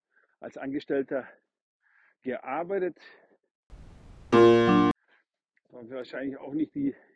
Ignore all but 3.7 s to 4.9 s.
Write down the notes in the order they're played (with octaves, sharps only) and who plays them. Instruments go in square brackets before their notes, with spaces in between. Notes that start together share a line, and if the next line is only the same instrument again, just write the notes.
[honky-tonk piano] A#2
[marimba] F#3 D4